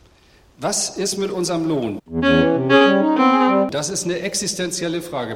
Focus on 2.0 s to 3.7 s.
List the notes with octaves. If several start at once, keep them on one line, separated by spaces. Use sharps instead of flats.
E2
E2 C#4
E3
C3
C#4 G#4
G3
D#4
B3 C4
G#4
G3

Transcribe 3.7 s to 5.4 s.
Das ist eine existenzielle Frage.